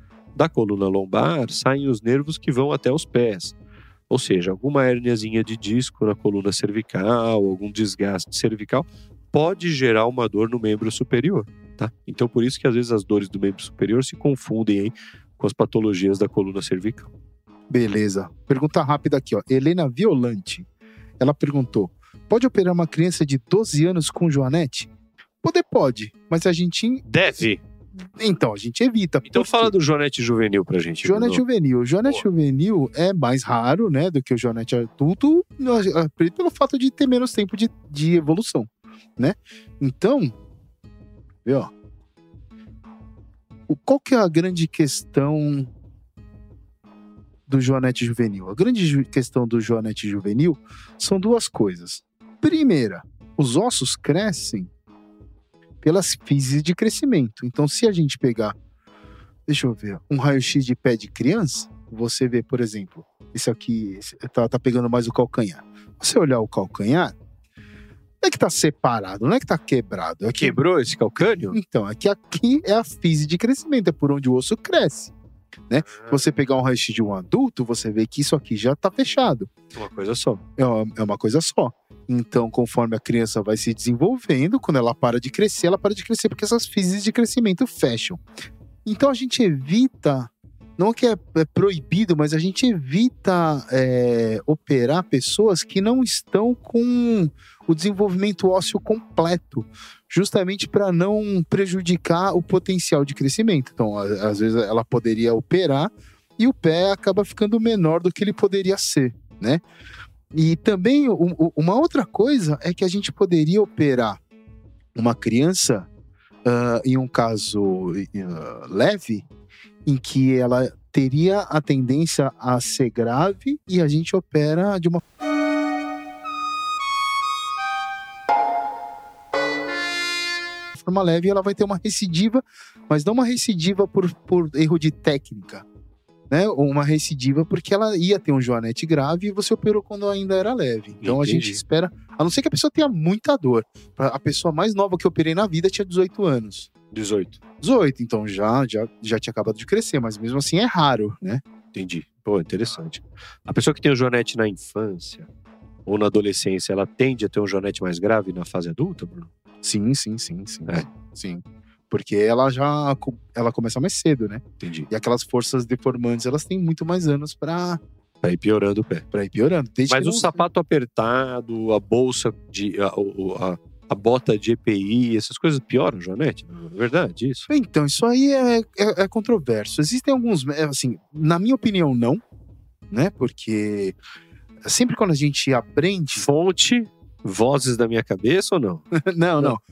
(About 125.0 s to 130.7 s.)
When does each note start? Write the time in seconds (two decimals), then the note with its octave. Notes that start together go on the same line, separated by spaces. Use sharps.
125.21 D4 D#5 F#5
126.26 D#6
126.80 C#6
127.22 D#6
127.58 G5
128.29 F5 G#5 A#5
129.33 D3 B4 C#5
129.68 F4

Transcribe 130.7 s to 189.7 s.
forma leve e ela vai ter uma recidiva, mas não uma recidiva por, por erro de técnica, né? Ou uma recidiva porque ela ia ter um joanete grave e você operou quando ainda era leve. Então Entendi. a gente espera, a não ser que a pessoa tenha muita dor. A pessoa mais nova que eu operei na vida tinha 18 anos. 18. 18, então já, já, já tinha acabado de crescer, mas mesmo assim é raro, né? Entendi. Pô, interessante. A pessoa que tem o joanete na infância, ou na adolescência, ela tende a ter um joanete mais grave na fase adulta, Bruno? Sim, sim, sim, sim. É. Sim. Porque ela já ela começa mais cedo, né? Entendi. E aquelas forças deformantes, elas têm muito mais anos para Pra ir piorando o pé. Pra ir piorando. Mas o não... sapato apertado, a bolsa de. A, a, a, bota de EPI, essas coisas pioram, Joanete? É verdade, isso? Então, isso aí é, é, é controverso. Existem alguns. Assim, na minha opinião, não. Né? Porque sempre quando a gente aprende. Fonte. Vozes da minha cabeça ou não? não, não.